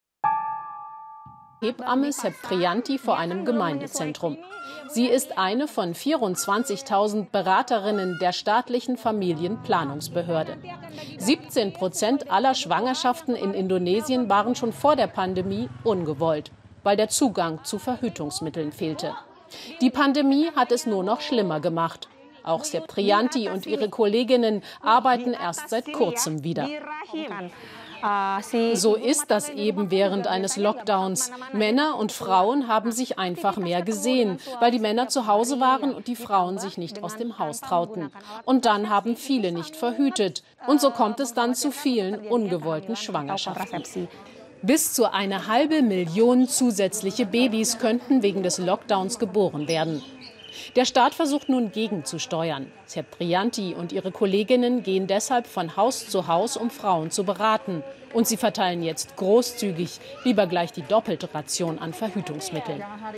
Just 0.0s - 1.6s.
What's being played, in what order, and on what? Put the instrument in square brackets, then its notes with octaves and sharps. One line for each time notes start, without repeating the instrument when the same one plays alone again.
[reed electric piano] G#5 A5 D6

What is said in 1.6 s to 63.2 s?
Hebamme Septrianti vor einem Gemeindezentrum. Sie ist eine von 24.000 Beraterinnen der staatlichen Familienplanungsbehörde. 17 Prozent aller Schwangerschaften in Indonesien waren schon vor der Pandemie ungewollt, weil der Zugang zu Verhütungsmitteln fehlte. Die Pandemie hat es nur noch schlimmer gemacht. Auch Septrianti und ihre Kolleginnen arbeiten erst seit kurzem wieder. So ist das eben während eines Lockdowns. Männer und Frauen haben sich einfach mehr gesehen, weil die Männer zu Hause waren und die Frauen sich nicht aus dem Haus trauten. Und dann haben viele nicht verhütet. Und so kommt es dann zu vielen ungewollten Schwangerschaften. Bis zu eine halbe Million zusätzliche Babys könnten wegen des Lockdowns geboren werden. Der Staat versucht nun gegenzusteuern. Ceprianti und ihre Kolleginnen gehen deshalb von Haus zu Haus, um Frauen zu beraten. Und sie verteilen jetzt großzügig lieber gleich die doppelte Ration an Verhütungsmitteln.